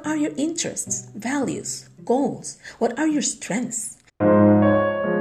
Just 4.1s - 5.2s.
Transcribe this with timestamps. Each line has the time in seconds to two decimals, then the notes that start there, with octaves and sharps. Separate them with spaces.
4.20 G#2 F3 G#3 C5
4.62 C#5
5.04 F3 G#3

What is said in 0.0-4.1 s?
are your interests, values, goals? What are your strengths?